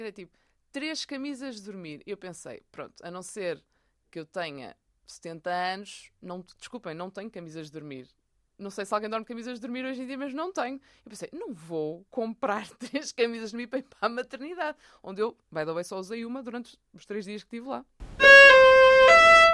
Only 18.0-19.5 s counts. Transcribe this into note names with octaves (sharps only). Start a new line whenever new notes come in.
C#5
C5
E5